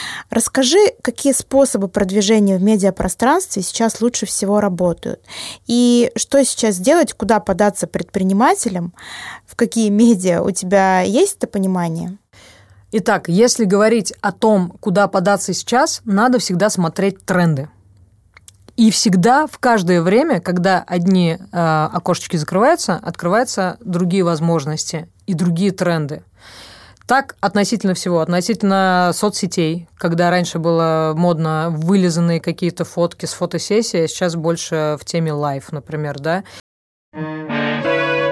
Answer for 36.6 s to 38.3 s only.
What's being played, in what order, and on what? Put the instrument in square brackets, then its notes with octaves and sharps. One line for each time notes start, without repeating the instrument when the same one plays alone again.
[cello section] D#3
[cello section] D3 [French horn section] F3 G#3 D#4 [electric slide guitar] A#3
[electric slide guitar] D3 E4 F5 [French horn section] B4 [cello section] C#5